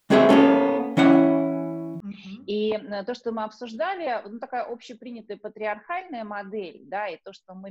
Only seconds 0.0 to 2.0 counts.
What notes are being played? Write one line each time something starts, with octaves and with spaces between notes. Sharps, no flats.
G#3 C4 F#4 G#4 B4 E5
A#3 B3 C#4 A4
E3 C#4 E4 F#5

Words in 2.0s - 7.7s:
Mm-hmm. И то, что мы обсуждали, ну, такая общепринятая патриархальная модель, да, и то, что мы,